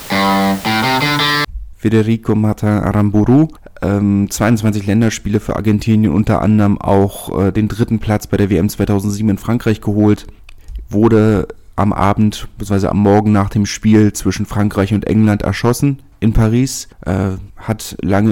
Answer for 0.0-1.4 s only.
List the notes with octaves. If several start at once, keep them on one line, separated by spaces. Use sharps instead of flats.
G2
A2
C3
D3
D3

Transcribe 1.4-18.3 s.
Federico Martin Aramburu, ähm, 22 Länderspiele für Argentinien, unter anderem auch äh, den dritten Platz bei der WM 2007 in Frankreich geholt wurde am Abend bzw. am Morgen nach dem Spiel zwischen Frankreich und England erschossen in Paris, äh, hat lange